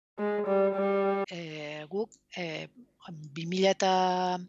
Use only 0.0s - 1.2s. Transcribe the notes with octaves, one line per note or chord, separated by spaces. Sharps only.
G#3
G3
G3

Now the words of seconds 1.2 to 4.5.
e, guk e, 2000 eta